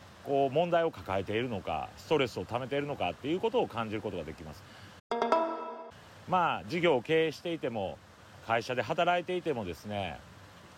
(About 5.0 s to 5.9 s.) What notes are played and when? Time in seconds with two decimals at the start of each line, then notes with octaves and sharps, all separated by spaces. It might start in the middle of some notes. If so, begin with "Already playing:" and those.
5.11 A#3
5.22 A#3
5.32 E4